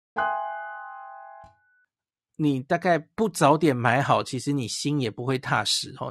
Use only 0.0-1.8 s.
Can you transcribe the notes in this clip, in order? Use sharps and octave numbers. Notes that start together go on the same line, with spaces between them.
E5 G5 G#5 C6 D#6 F#6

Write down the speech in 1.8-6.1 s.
你大概不早点买好，其实你心也不会踏实哦。